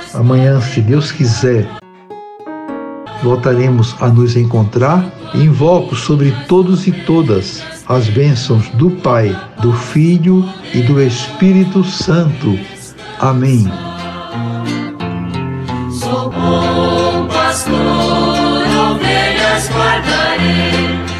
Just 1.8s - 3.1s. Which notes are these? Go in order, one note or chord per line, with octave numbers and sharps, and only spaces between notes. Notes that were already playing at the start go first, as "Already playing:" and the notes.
F#3
G#4
G#4
D#4
A#3 C#4